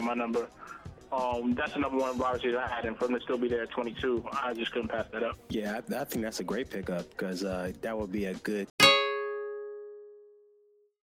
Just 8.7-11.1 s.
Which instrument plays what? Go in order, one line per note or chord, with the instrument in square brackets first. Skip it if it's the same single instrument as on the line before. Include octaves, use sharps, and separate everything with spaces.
[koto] G#4 C#5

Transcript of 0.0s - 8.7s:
my number, um, that's the number one wide I had, and for him to still be there at 22, I just couldn't pass that up. Yeah, I, I think that's a great pickup because uh, that would be a good